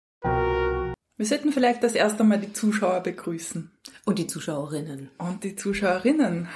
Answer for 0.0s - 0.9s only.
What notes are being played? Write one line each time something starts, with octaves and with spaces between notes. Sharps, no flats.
C2 B2 F3 F#4 A#4 G5